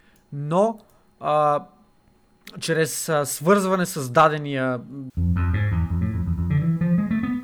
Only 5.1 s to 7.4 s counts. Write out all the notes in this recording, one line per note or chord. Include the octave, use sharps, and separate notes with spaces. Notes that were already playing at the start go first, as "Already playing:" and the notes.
F2
F2
G#2
E2
F2
A2
F2
E2
F2
D3
E3
F3
G#3
A3
B3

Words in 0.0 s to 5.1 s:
Но а, чрез а, свързване с дадения,